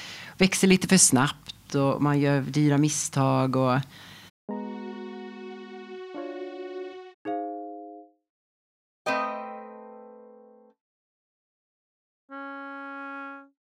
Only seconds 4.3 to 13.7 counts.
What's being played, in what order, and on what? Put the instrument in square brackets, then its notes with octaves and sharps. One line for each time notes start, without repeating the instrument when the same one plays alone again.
[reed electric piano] G#3 B3 A#5 [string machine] F#4
[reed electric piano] D4 F4 C#5
[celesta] D#4 G#4 C5 F5
[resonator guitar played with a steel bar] A3 C4 B4 D#5 G5
[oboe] C#4